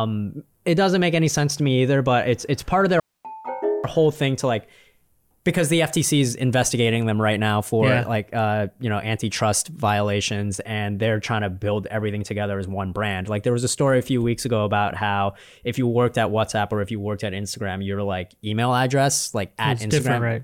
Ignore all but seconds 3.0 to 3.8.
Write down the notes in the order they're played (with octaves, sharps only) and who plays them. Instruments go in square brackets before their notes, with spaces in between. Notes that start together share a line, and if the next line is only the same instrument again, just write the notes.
[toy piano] A5
C5 C#5 G5 A5 A#5 D#6
D4 E4 G#4 C#5 D#5 E5